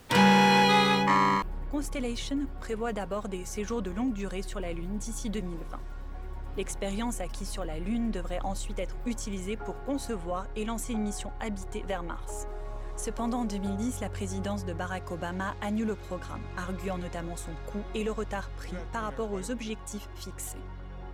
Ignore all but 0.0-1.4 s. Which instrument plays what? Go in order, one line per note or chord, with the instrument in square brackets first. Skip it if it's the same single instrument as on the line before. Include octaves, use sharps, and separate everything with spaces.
[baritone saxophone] A#2 [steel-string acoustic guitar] C#3 G3 [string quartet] B4 G#5
[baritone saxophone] G#4
G2